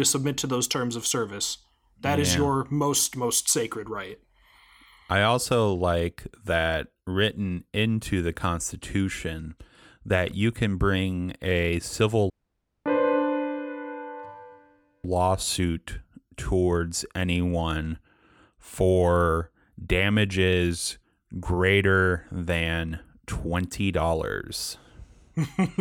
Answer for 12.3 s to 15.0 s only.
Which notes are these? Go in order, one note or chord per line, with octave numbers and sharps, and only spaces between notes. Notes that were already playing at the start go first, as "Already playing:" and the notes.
D4 B4 C5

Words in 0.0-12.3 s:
submit to those terms of service. That is Yeah. your most most sacred right. I also like that written into the Constitution that you can bring a civil